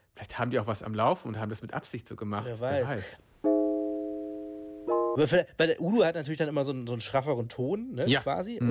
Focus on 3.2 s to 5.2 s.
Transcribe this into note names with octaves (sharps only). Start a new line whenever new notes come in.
D#4 G#4 C5 E5
F4 A#4 D#5 G#5 C6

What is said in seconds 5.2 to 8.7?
Aber weil der Udo hat natürlich dann immer so einen, so einen schrafferen Ton, ne, ja. quasi. Mhm.